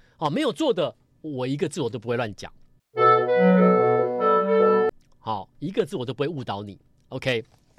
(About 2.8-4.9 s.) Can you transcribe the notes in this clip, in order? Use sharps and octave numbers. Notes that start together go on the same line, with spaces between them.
B2 A4
B2
B4
F#3
B4
B2 A4
B2
B2
G3 A4
G3
A4
B2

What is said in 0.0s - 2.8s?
哦，没有做的。我一个字我都不会乱讲，